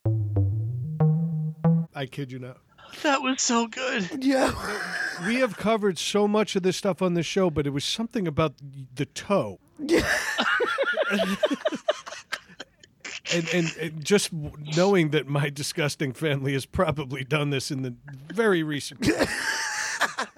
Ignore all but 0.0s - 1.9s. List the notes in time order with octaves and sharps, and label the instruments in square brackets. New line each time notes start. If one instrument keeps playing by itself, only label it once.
[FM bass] A2
G#2
G2
A2
B2
D#3
D#3
E3
D#3
E3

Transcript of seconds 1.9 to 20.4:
I kid you not. That was so good. Yeah. We have covered so much of this stuff on the show, but it was something about the toe. and, and and just knowing that my disgusting family has probably done this in the very recent.